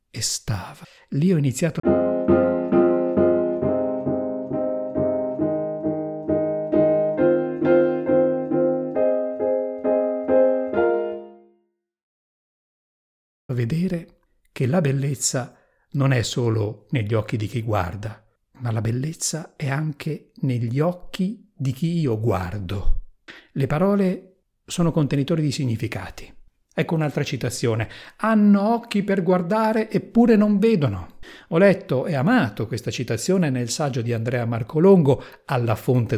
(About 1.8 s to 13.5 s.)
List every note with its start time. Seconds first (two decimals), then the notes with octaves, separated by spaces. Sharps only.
1.83 F3 G#3 C4 F4
2.28 F3 G#3 C4 F4
2.72 F3 G#3 C4 F4
3.17 F3 G#3 C4 F4
3.62 C3 G#3 C4 D#4
4.05 C3 G#3 C4 D#4
4.50 C3 G#3 C4 D#4
4.95 C3 G#3 C4 D#4
5.39 D#3 G#3 D#4
5.83 D#3 G#3 D#4
6.28 D#3 G#3 D#4
6.72 D#3 G#3 D#4
7.17 D#3 C4 F4 C5
7.61 D#3 C4 F4 C5
8.06 D#3 C4 F4 C5
8.51 D#3 C4 F4 C5
8.95 C4 G#4 C5 D#5
9.39 C4 G#4 C5 D#5
9.84 C4 G#4 C5 D#5
10.28 C4 G#4 C5 D#5
10.73 G#3 F4 A#4 F5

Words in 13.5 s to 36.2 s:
a vedere che la bellezza non è solo negli occhi di chi guarda, ma la bellezza è anche negli occhi di chi io guardo. Le parole sono contenitori di significati. Ecco un'altra citazione. Hanno occhi per guardare eppure non vedono. Ho letto e amato questa citazione nel saggio di Andrea Marcolongo, Alla fonte